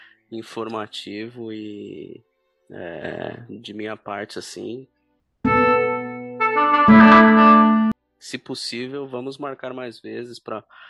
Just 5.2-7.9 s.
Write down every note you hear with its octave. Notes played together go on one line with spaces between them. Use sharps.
B3 A4
A4
D4
D4
A3 E4
D4
E4
D4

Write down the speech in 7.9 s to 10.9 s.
se possível, vamos marcar mais vezes para